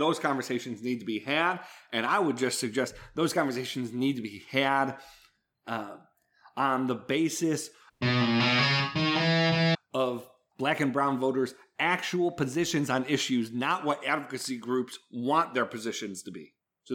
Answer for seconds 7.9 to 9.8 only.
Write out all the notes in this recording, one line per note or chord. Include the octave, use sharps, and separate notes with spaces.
B2
A#2
B2
C#3
D#3
E3
E3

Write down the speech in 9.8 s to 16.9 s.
of black and brown voters' actual positions on issues, not what advocacy groups want their positions to be. So